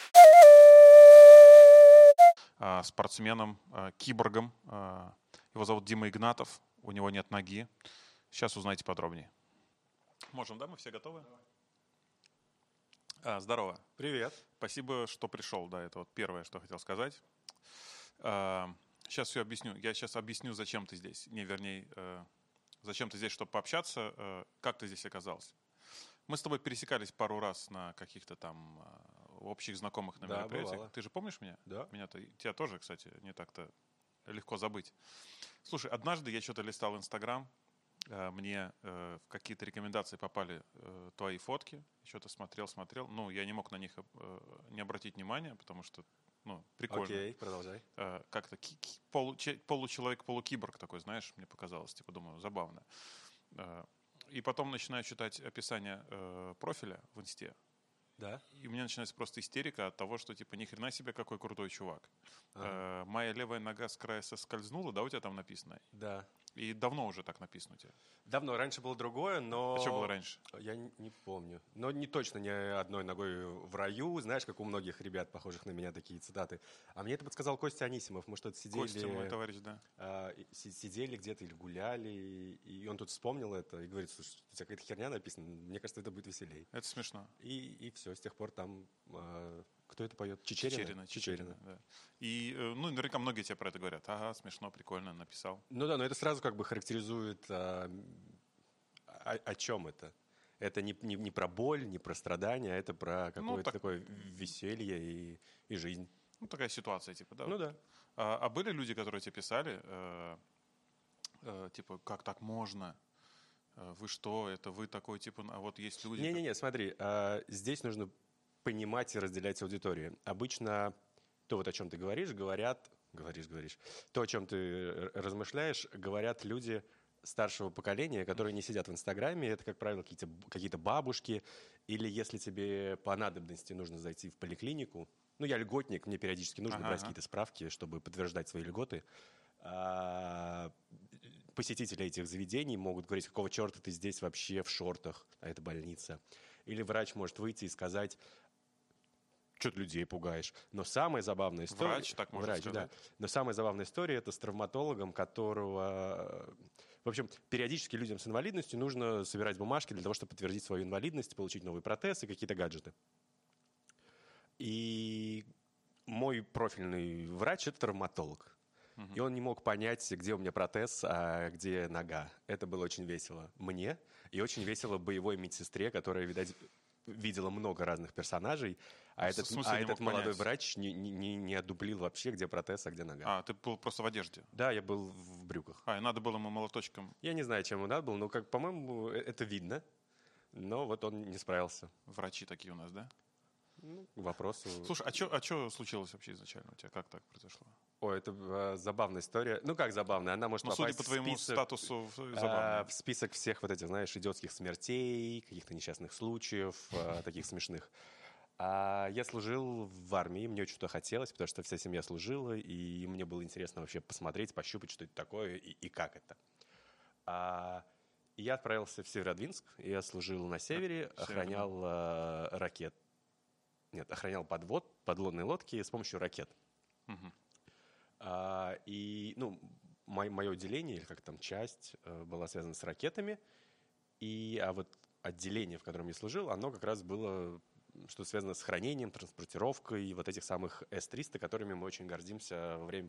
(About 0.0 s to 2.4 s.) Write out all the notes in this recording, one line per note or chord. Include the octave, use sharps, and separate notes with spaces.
F5
D#5
F5
D5
F5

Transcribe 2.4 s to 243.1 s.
э, спортсменом, э, киборгом. Его зовут Дима Игнатов. У него нет ноги. Сейчас узнаете подробнее. Можем, да? Мы все готовы? А, здорово. Привет. Спасибо, что пришел. Да, это вот первое, что хотел сказать. А, сейчас все объясню. Я сейчас объясню, зачем ты здесь. Не, вернее, зачем ты здесь, чтобы пообщаться, э, как ты здесь оказался. Мы с тобой пересекались пару раз на каких-то там э, общих знакомых на Да, мероприятиях. бывало. Ты же помнишь меня? Да. Меня-то, тебя тоже, кстати, не так-то легко забыть. Слушай, однажды я что-то листал Инстаграм, э, мне в какие-то рекомендации попали твои фотки, что-то смотрел, смотрел. Ну, я не мог на них не обратить внимания, потому что, ну, прикольно. Окей, продолжай. Э, как-то полу- че- получеловек, полукиборг такой, знаешь, мне показалось, типа, думаю, забавно. Э, И потом начинаю читать описание э, профиля в инсте, Да? и у меня начинается просто истерика от того, что, типа, ни хрена себе, какой крутой чувак. Э, моя левая нога с края соскользнула, да, у тебя там написано? Да. И давно уже так написано у тебя. Давно, раньше было другое, но... А что было раньше? Я не, помню. Но не точно не одной ногой в раю. Знаешь, как у многих ребят, похожих на меня, такие цитаты. А мне это подсказал Костя Анисимов. Мы что-то сидели... Костя, мой товарищ, да. а, сидели где-то или гуляли, и, и он тут вспомнил это и говорит, слушай, у тебя какая-то херня написана, мне кажется, это будет веселей. Это смешно. И, и все, с тех пор там... кто это поет? Чечерина? Чечерина. Чечерина, да. И, э, ну, наверняка многие тебе про это говорят. Ага, смешно, прикольно, написал. Ну да, но это сразу как бы характеризует, а, о, о чем это. Это не, не, не про боль, не про страдания, а это про какое-то Ну, так- такое веселье и, и жизнь. Ну, такая ситуация, типа, да. Ну да. А, а были люди, которые тебе писали, э, э, типа, как так можно? Э, Вы что, это вы такой, типа, а вот есть люди... Не-не-не, смотри, а, здесь нужно понимать и разделять аудиторию. Обычно то, вот о чем ты говоришь, говорят, говоришь, говоришь, то, о чем ты р- размышляешь, говорят люди старшего поколения, которые не сидят в Инстаграме, это, как правило, какие-то, какие-то бабушки, или если тебе по надобности нужно зайти в поликлинику, ну, я льготник, мне периодически нужно Ага, брать какие-то справки, чтобы подтверждать свои льготы, а, посетители этих заведений могут говорить, какого черта ты здесь вообще в шортах, а это больница. Или врач может выйти и сказать, что ты людей пугаешь. Но самая забавная история... Врач так может Врач, сказать. да. Но самая забавная история это с травматологом, которого... В общем, периодически людям с инвалидностью нужно собирать бумажки для того, чтобы подтвердить свою инвалидность, получить новый протез и какие-то гаджеты. И мой профильный врач это травматолог. И он не мог понять, где у меня протез, а где нога. Это было очень весело мне. И очень весело боевой медсестре, которая, видать, видела много разных персонажей. А этот, смысле а этот молодой понять? врач не, не, не- одуплил вообще, где протез, а где нога. А, ты был просто в одежде. Да, я был в брюках. А, и надо было ему молоточком. Я не знаю, чем он надо был, но, как, по-моему, э- это видно. Но вот он не справился. Врачи такие у нас, да? Ну, вопросу. Слушай, а что а чё случилось вообще изначально у тебя? Как так произошло? Ой, это э, забавная история. Ну, как забавная? Она может Ну, судя попасть по в твоему список, статусу, э, забавно. в список всех вот этих, знаешь, идиотских смертей, каких-то несчастных случаев, э, таких смешных. А я служил в армии, мне туда хотелось, потому что вся семья служила, и мне было интересно вообще посмотреть, пощупать, что это такое и, и как это. А, я отправился в Северодвинск, я служил на севере, Северно. охранял э, ракет. Нет, охранял подвод, подлодные лодки с помощью ракет. А, и, ну, мое деление, или как там часть, э, была связана с ракетами, и, а вот отделение, в котором я служил, оно как раз было что связано с хранением, транспортировкой вот этих самых С-300, которыми мы очень гордимся во время